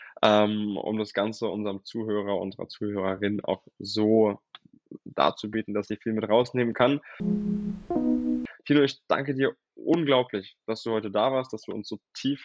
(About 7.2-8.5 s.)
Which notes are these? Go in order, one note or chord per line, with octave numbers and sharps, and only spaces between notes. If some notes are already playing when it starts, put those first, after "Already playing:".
Already playing: F3 G#3
F4
B3 D#4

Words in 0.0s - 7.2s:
ähm, um das Ganze unserem Zuhörer, unserer Zuhörerin auch so darzubieten, dass ich viel mit rausnehmen kann.